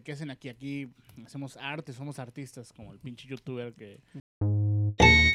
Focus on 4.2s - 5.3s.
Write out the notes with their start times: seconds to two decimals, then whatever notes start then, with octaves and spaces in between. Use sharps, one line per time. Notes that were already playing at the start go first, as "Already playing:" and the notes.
4.41 G#2
5.00 A#1 D#2 A5 A#6 C#7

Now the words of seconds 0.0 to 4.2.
¿Qué hacen aquí? Aquí hacemos arte, somos artistas, como el pinche youtuber que